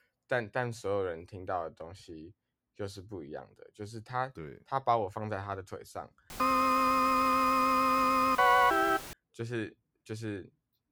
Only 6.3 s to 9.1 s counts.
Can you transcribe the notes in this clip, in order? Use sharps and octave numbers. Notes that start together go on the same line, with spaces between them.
C4 D#6
B4 C#5 F#5
E4 G4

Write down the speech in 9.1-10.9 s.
就是就是